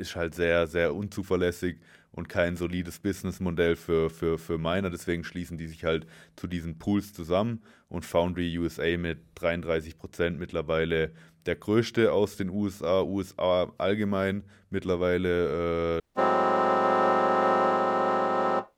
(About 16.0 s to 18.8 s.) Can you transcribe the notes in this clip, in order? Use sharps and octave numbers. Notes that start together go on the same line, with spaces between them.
A2 F#3 G#3 C4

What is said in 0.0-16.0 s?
ist halt sehr, sehr unzuverlässig und kein solides Businessmodell für, für, für Miner. Deswegen schließen die sich halt zu diesen Pools zusammen und Foundry USA mit 33% mittlerweile der größte aus den USA, USA allgemein mittlerweile